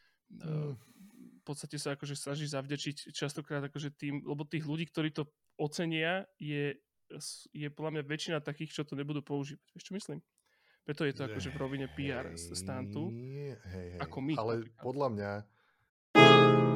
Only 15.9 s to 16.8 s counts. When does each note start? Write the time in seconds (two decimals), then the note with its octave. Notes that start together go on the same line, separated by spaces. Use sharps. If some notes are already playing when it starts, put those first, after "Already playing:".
16.15 C3 E3 A3 D#4 G#4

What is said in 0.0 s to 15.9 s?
mm. v podstate sa akože snaží zavďačiť častokrát akože tým, lebo tých ľudí, ktorí to ocenia, je, je podľa mňa väčšina takých, čo to nebudú používať. Vieš čo myslím? Preto je to akože v rovine PR stantu. Hej, hej. Ako my. Ale napríklad. podľa mňa,